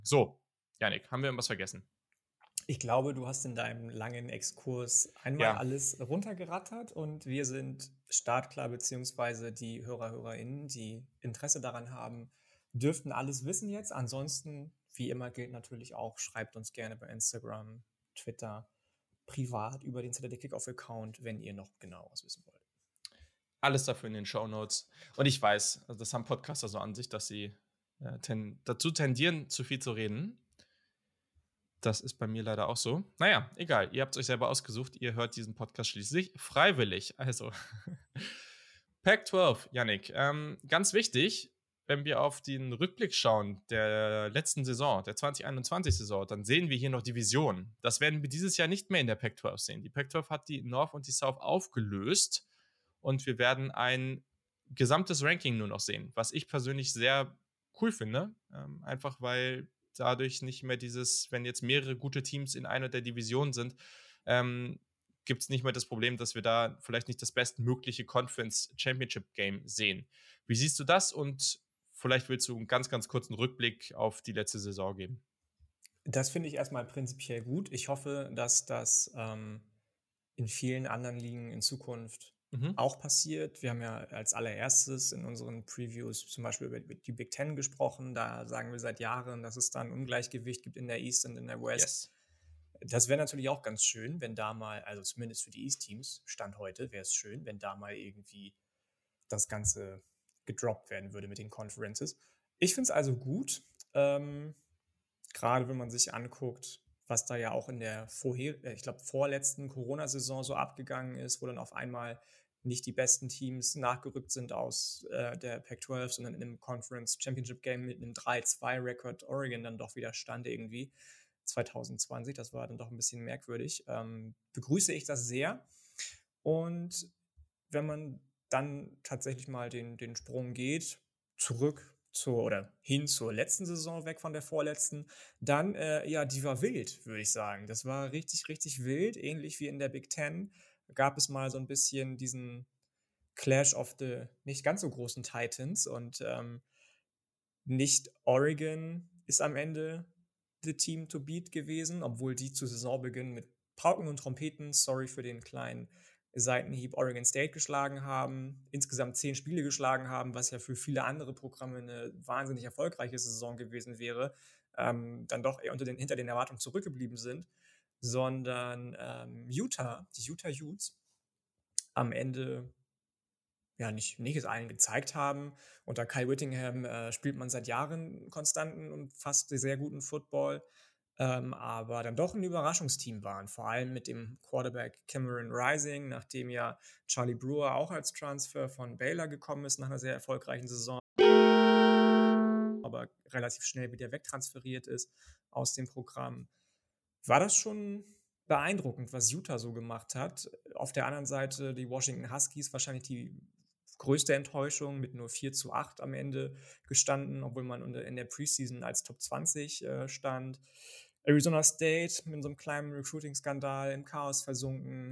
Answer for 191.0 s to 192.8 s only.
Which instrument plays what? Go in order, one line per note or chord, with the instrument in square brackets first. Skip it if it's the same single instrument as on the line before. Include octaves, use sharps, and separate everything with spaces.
[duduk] A3 [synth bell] F#4 G#4 [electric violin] A#4 G5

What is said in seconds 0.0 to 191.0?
So, Janik, haben wir irgendwas vergessen? Ich glaube, du hast in deinem langen Exkurs einmal ja. alles runtergerattert und wir sind startklar, beziehungsweise die Hörer, HörerInnen, die Interesse daran haben, dürften alles wissen jetzt. Ansonsten, wie immer, gilt natürlich auch, schreibt uns gerne bei Instagram, Twitter, privat über den ZDD Kickoff-Account, wenn ihr noch genaueres wissen wollt. Alles dafür in den Show Notes. Und ich weiß, also das haben Podcaster so an sich, dass sie äh, ten dazu tendieren, zu viel zu reden. Das ist bei mir leider auch so. Naja, egal. Ihr habt es euch selber ausgesucht. Ihr hört diesen Podcast schließlich freiwillig. Also, Pack 12, Yannick. Ähm, ganz wichtig, wenn wir auf den Rückblick schauen der letzten Saison, der 2021-Saison, dann sehen wir hier noch Divisionen. Das werden wir dieses Jahr nicht mehr in der Pac 12 sehen. Die Pac 12 hat die North und die South aufgelöst und wir werden ein gesamtes Ranking nur noch sehen, was ich persönlich sehr cool finde. Ähm, einfach weil dadurch nicht mehr dieses, wenn jetzt mehrere gute Teams in einer der Divisionen sind, ähm, gibt es nicht mehr das Problem, dass wir da vielleicht nicht das bestmögliche Conference Championship Game sehen. Wie siehst du das und vielleicht willst du einen ganz, ganz kurzen Rückblick auf die letzte Saison geben? Das finde ich erstmal prinzipiell gut. Ich hoffe, dass das ähm, in vielen anderen Ligen in Zukunft mhm. auch passiert. Wir haben ja als allererstes in unseren Previews zum Beispiel über die Big Ten gesprochen. Da sagen wir seit Jahren, dass es da ein Ungleichgewicht gibt in der East und in der West. Yes. Das wäre natürlich auch ganz schön, wenn da mal, also zumindest für die East-Teams, Stand heute, wäre es schön, wenn da mal irgendwie das Ganze gedroppt werden würde mit den Conferences. Ich finde es also gut, ähm, gerade wenn man sich anguckt, was da ja auch in der vorher, äh, ich glaube, vorletzten Corona-Saison so abgegangen ist, wo dann auf einmal nicht die besten Teams nachgerückt sind aus äh, der Pac-12, sondern in einem Conference Championship Game mit einem 3-2-Record Oregon dann doch wieder stand irgendwie 2020. Das war dann doch ein bisschen merkwürdig. Ähm, begrüße ich das sehr. Und wenn man dann tatsächlich mal den, den Sprung geht, zurück zur oder hin zur letzten Saison weg von der vorletzten, dann äh, ja, die war wild, würde ich sagen. Das war richtig, richtig wild, ähnlich wie in der Big Ten. Gab es mal so ein bisschen diesen Clash of the nicht ganz so großen Titans und ähm, nicht Oregon ist am Ende the Team to beat gewesen, obwohl die zu Saisonbeginn mit Pauken und Trompeten, sorry für den kleinen Seitenhieb Oregon State geschlagen haben, insgesamt zehn Spiele geschlagen haben, was ja für viele andere Programme eine wahnsinnig erfolgreiche Saison gewesen wäre, ähm, dann doch eher unter den, hinter den Erwartungen zurückgeblieben sind, sondern ähm, Utah, die Utah Utes, am Ende ja nicht, nicht es allen gezeigt haben. Unter Kyle Whittingham äh, spielt man seit Jahren konstanten und fast sehr guten Football ähm, aber dann doch ein Überraschungsteam waren, vor allem mit dem Quarterback Cameron Rising, nachdem ja Charlie Brewer auch als Transfer von Baylor gekommen ist nach einer sehr erfolgreichen Saison,